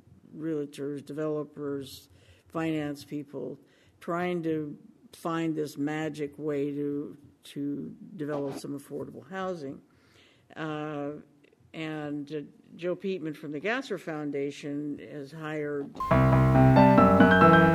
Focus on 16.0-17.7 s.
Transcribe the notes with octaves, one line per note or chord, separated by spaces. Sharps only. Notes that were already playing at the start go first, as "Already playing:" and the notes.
Already playing: C6
C2
C2
C3
G3 A5
F#2 E6
F#2 F#6
G6
E3 E6
G6